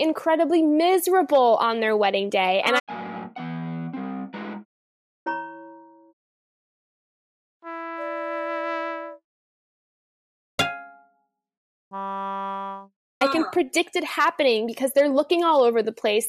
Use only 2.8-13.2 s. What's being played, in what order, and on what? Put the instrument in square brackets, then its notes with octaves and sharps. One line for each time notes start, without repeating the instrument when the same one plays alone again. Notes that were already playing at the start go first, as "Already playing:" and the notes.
[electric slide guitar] F#2 A2 A#3 G#5
E3 B3 F#5
G3 C4
G#3 A3 E4 B4 A#5
[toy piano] E4 C#5 A#5 B5 C#6
[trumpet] E4
[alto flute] D5
[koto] F5 G#5
[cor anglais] G3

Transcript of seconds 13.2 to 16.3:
I can ah. predict it happening because they're looking all over the place.